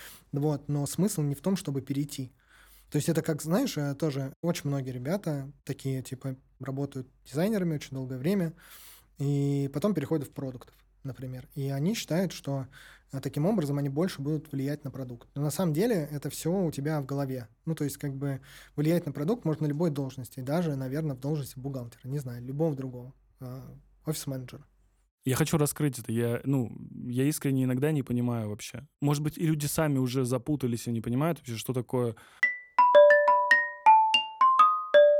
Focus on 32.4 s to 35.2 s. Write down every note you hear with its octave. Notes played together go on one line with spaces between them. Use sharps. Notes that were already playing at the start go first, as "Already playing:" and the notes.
B6
B5
D5
A6
B5
A#6
A5
F7
C6
D#6
D5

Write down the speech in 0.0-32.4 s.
Вот. Но смысл не в том, чтобы перейти. То есть это как, знаешь, э, тоже очень многие ребята такие, типа, работают дизайнерами очень долгое время, и потом переходят в продуктов, например. И они считают, что э, таким образом они больше будут влиять на продукт. Но на самом деле это все у тебя в голове. Ну, то есть как бы влиять на продукт можно на любой должности, даже, наверное, в должности бухгалтера, не знаю, любого другого, э, офис-менеджера. Я хочу раскрыть это. Я, ну, я искренне иногда не понимаю вообще. Может быть, и люди сами уже запутались и не понимают вообще, что такое